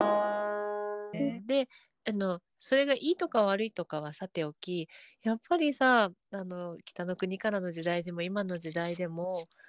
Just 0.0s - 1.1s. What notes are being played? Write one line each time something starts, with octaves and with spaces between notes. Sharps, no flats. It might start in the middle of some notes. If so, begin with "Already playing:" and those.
G#3